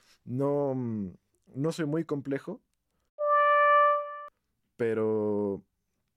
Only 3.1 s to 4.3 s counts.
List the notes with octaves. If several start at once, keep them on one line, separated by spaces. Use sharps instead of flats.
D5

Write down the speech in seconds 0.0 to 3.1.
No, mm, no soy muy complejo,